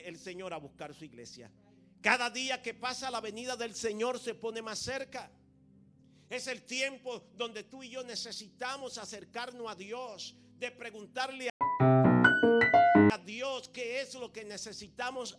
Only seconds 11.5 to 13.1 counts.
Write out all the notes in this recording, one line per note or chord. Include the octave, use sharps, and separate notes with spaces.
B5
C3
B1
F#6
A#3
B6
F5
G#2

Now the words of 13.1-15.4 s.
a Dios qué es lo que necesitamos